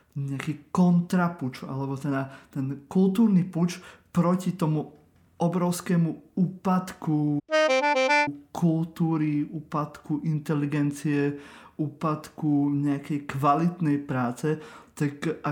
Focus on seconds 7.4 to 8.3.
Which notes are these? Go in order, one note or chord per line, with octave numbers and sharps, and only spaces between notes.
D#4
C4
D4
C4
D4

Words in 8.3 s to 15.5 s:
kultúry, úpadku inteligencie, úpadku nejakej kvalitnej práce, tak